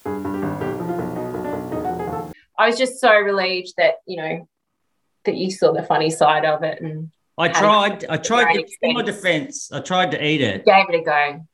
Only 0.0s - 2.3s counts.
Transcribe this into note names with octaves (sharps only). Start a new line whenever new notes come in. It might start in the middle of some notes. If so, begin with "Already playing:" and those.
G2 G#4
G2
G4
G#1
B1 G4
F3
F4
B1
B2 D#4
B1
D4
B1
E1 D#4
F#4
F3
G#4
D#2
A4